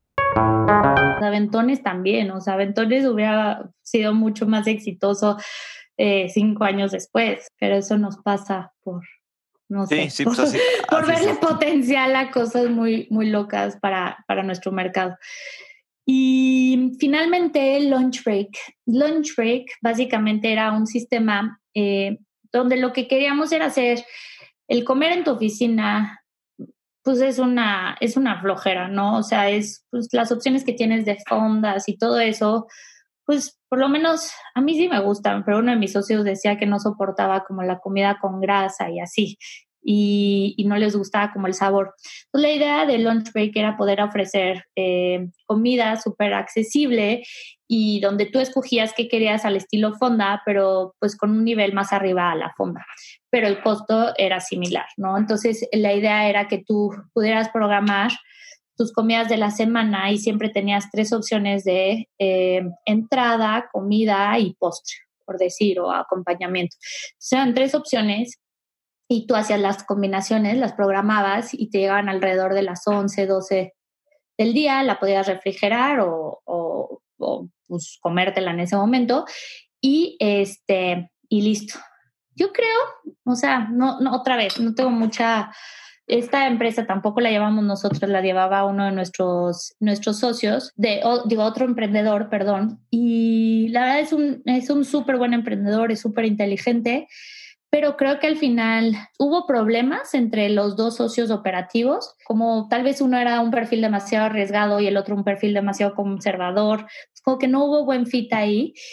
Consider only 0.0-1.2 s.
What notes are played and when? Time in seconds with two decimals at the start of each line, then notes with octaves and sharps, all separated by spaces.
0.18 C#5
0.36 A2
0.68 G#3
0.84 C#3
0.97 G5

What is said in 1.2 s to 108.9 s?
Aventones también, o sea, Aventones hubiera sido mucho más exitoso eh, cinco años después, pero eso nos pasa por, no sé, pues por, verle potencial a cosas muy, muy locas para, para nuestro mercado. Y finalmente, Lunch Break. Lunch Break básicamente era un sistema eh, donde lo que queríamos era hacer el comer en tu oficina, pues es una, es una flojera, ¿no? O sea, es pues, las opciones que tienes de fondas y todo eso, pues por lo menos a mí sí me gustan, pero uno de mis socios decía que no soportaba como la comida con grasa y así y, no les gustaba como el sabor. Entonces, la idea de Lunch Break era poder ofrecer eh, comida súper accesible y donde tú escogías qué querías al estilo fonda, pero pues con un nivel más arriba a la fonda. Pero el costo era similar, ¿no? Entonces, la idea era que tú pudieras programar tus comidas de la semana y siempre tenías tres opciones de eh, entrada, comida y postre, por decir, o acompañamiento. Sean tres opciones y tú hacías las combinaciones, las programabas y te llegaban alrededor de las 11, 12 del día, la podías refrigerar o, o, pues comértela en ese momento y este y listo. Yo creo, o sea, no, no otra vez, no tengo mucha esta empresa tampoco la llevamos nosotros, la llevaba uno de nuestros, nuestros socios, de, digo, otro emprendedor, perdón. Y la verdad es un, es un súper buen emprendedor, es súper inteligente pero creo que al final hubo problemas entre los dos socios operativos, como tal vez uno era un perfil demasiado arriesgado y el otro un perfil demasiado conservador, como que no hubo buen fit ahí.